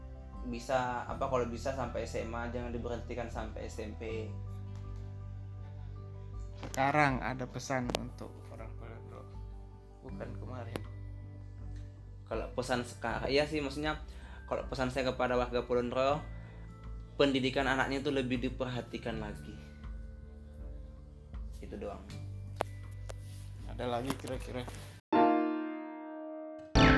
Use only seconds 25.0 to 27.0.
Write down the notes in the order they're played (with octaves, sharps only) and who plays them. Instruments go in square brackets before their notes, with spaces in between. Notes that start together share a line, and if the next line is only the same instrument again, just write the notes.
[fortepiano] A#3 F4 A5 [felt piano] D#4
[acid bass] A1 [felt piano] D3 C4 [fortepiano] A3 A4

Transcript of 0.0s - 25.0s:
bisa apa kalau bisa sampai SMA jangan diberhentikan sampai SMP sekarang ada pesan untuk orang Pondok bukan kemarin. Kalau pesan sekarang iya sih maksudnya kalau pesan saya kepada warga Polonro pendidikan anaknya itu lebih diperhatikan lagi. Itu doang. Ada lagi kira-kira